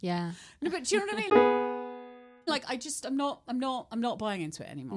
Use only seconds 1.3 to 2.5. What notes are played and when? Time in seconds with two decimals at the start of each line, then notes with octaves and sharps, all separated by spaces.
1.31 B3 G#4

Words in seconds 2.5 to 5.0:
Like, I just, I'm not, I'm not, I'm not buying into it anymore.